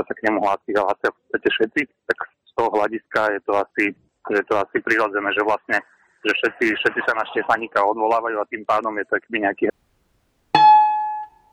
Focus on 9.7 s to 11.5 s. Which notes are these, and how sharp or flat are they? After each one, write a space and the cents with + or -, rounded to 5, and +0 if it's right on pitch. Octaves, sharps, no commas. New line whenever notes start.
G#5 +45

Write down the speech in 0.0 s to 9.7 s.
sa k nemu hlási, hlásia v podstate všetci, tak z toho hľadiska je to asi, je to asi prirodzené, že vlastne že všetci, všetci sa na Štefanika odvolávajú a tým pádom je to akýby nejaký